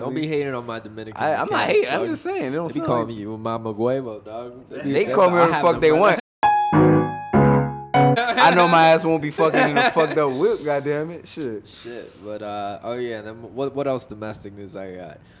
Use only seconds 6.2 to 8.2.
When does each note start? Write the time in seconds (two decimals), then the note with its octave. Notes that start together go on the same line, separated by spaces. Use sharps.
6.43 G#5
6.73 G#1 G#2 D#3 F#3 B3
7.33 C#2 C#3 G#3 B3
7.94 C#3 B3 F#5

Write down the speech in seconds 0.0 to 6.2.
Don't be hating on my Dominican. I, I'm not hating. I'm just saying. They don't They be calling me you Mama Guevo, dog. They call me whatever the fuck they want.